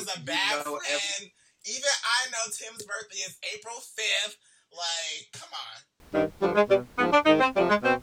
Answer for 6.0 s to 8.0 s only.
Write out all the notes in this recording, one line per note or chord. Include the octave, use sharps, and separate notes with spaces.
G2 D#3
G2 D3 F3 G3
G#3
B2 G3
G#2 F3 B3
D4
G#2 D#3 D#4
C4
F2 C3 F3 G3
G#3
B2 C4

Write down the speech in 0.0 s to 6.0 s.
is a You bad know friend. every- Even I know Tim's birthday is April fifth. Like, come on,